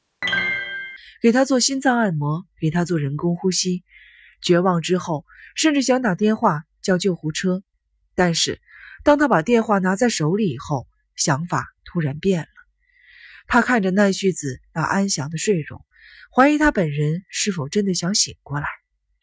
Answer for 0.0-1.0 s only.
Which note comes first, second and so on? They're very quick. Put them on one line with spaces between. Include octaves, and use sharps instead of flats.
B6 G7 G6 C7